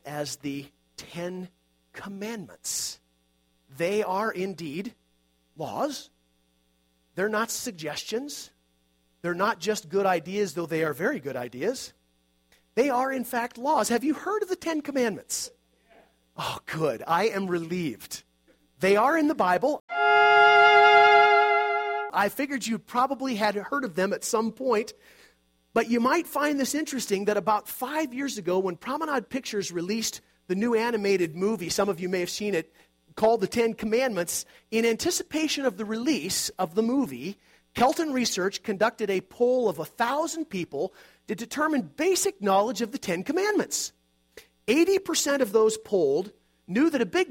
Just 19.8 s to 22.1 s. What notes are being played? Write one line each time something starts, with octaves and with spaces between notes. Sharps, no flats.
G#4 F5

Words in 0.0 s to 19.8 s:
as the Ten Commandments. They are indeed laws. They're not suggestions. They're not just good ideas, though they are very good ideas. They are, in fact, laws. Have you heard of the Ten Commandments? Oh, good. I am relieved. They are in the Bible.